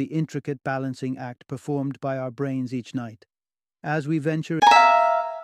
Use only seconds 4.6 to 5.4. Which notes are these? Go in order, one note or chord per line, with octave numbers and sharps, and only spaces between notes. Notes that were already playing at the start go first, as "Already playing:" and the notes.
E5 F5 G#5 A#5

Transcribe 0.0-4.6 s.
intricate balancing act performed by our brains each night. As we venture